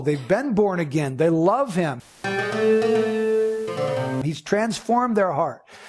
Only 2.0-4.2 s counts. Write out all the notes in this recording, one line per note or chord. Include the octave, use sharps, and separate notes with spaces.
G3
G#3
A3
A#3
A3
F3
D3
C#3
C3